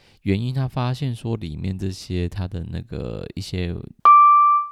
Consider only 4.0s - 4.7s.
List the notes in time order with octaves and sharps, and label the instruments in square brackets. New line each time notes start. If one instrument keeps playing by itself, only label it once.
[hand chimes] D6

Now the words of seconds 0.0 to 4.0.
原因他发现说，里面这些他的那个一些。